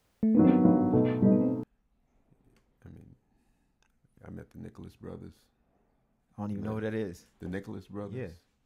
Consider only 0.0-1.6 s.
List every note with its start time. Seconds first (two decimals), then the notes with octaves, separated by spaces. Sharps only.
0.23 A3
0.35 G2 D#3 F#3 B3
0.44 C4
0.49 B3
0.63 G2 D#3 F#3
0.93 B2 A3 D#4
1.22 B2 G3 A3 D#4
1.32 B3
1.41 C4